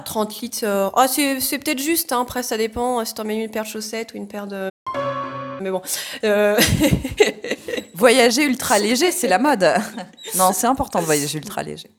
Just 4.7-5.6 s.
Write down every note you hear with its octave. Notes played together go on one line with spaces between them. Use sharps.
C6
C3 C#5 C#6
C3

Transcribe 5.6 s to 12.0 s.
Mais bon. Euh, Voyager ultra léger, c'est la mode. non, c'est important de voyager ultra léger.